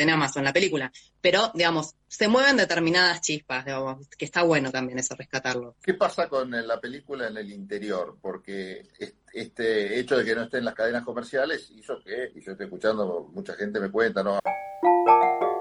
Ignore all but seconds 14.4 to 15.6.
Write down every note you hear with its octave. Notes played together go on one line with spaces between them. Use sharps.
D5 G5 G#5
F4 F5 A5
A#4 D5 G5 A5 D6
E5 F#5
F#4 G#4 D5 D#5 F5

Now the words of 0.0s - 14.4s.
en Amazon la película. Pero, digamos, se mueven determinadas chispas, digamos, que está bueno también eso, rescatarlo. ¿Qué pasa con la película en el interior? Porque este hecho de que no esté en las cadenas comerciales hizo que, y yo estoy escuchando, mucha gente me cuenta, no,